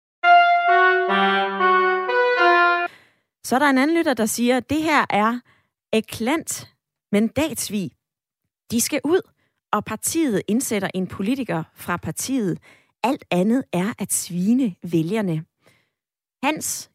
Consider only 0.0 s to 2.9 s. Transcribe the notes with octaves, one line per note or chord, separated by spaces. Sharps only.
F5
F#4
G3
F#4
B4
F4